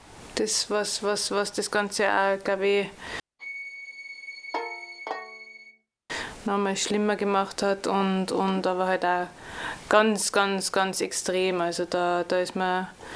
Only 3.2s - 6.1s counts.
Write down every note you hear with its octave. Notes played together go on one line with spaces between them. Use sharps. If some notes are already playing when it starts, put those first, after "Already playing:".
C#7
F4 A4 A#4
A3 F#4